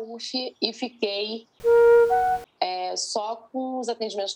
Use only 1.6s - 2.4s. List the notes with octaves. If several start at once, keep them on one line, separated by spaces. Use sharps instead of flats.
A#4
F#5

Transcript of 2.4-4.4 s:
é, só com os atendimentos